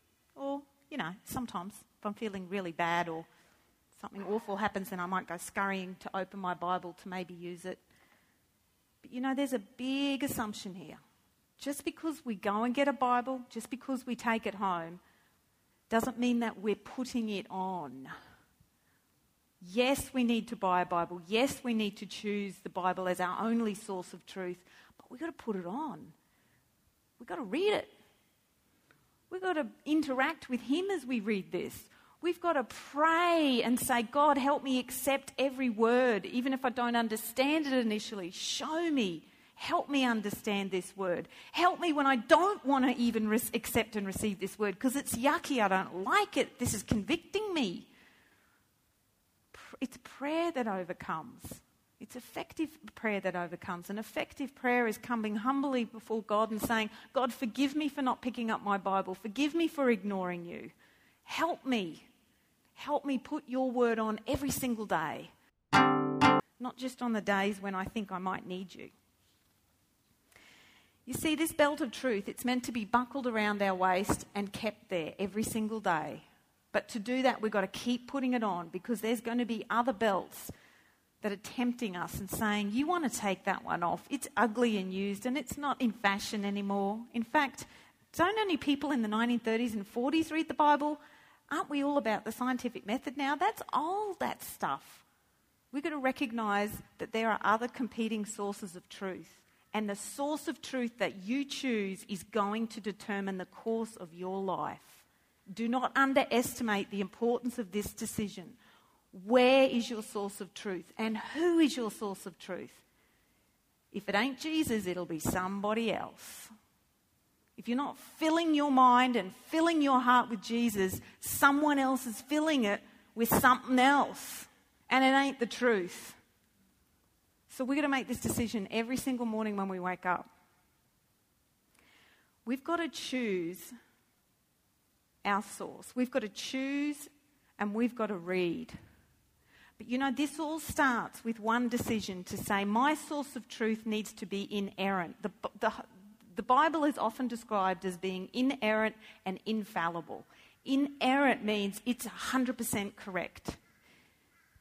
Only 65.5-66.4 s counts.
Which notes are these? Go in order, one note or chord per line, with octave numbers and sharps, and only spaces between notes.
D3 G3 C4
D3 G3 C4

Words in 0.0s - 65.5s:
Or, you know, sometimes if I'm feeling really bad or something awful happens, then I might go scurrying to open my Bible to maybe use it. But you know, there's a big assumption here. Just because we go and get a Bible, just because we take it home, doesn't mean that we're putting it on. Yes, we need to buy a Bible. Yes, we need to choose the Bible as our only source of truth, but we've got to put it on. We've got to read it. We've got to interact with Him as we read this. We've got to pray and say, God, help me accept every word, even if I don't understand it initially. Show me. Help me understand this word. Help me when I don't want to even re- accept and receive this word because it's yucky. I don't like it. This is convicting me it's prayer that overcomes. It's effective prayer that overcomes. And effective prayer is coming humbly before God and saying, God, forgive me for not picking up my Bible. Forgive me for ignoring you. Help me. Help me put your word on every single day,